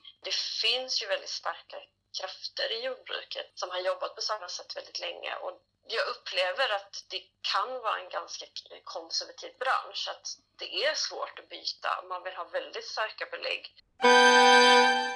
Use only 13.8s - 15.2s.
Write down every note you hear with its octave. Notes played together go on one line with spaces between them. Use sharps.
B3 G5 A5 G6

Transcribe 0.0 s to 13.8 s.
det finns ju väldigt starka krafter i jordbruket som har jobbat på samma sätt väldigt länge. Och jag upplever att det kan vara en ganska konservativ bransch, att det är svårt att byta. Man vill ha väldigt starka belägg